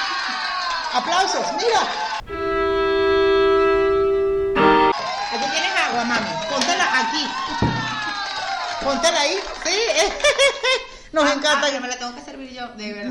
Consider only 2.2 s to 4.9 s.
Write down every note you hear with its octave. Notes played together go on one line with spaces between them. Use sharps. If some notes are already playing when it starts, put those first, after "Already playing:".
E4 G4
D#3 G3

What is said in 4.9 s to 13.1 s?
Aquí tienes agua, mami. Póntela aquí. Póntela ahí. Sí. Nos Ah, encanta. ah, pero me la tengo que servir yo, de verdad.